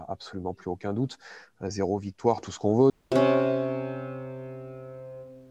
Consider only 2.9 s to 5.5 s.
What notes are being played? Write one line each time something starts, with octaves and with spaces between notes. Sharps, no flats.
C3 C#4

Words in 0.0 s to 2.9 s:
a, absolument plus aucun doute. Euh, zéro victoire, tout ce qu'on veut.